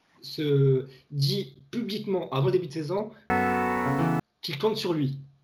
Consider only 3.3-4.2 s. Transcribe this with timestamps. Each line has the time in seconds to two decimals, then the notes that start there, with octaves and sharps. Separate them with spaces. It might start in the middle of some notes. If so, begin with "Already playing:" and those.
Already playing: F#2 F#3 B3 F#4 A4
3.86 C#3
3.99 E3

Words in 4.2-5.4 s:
qu'il compte sur lui,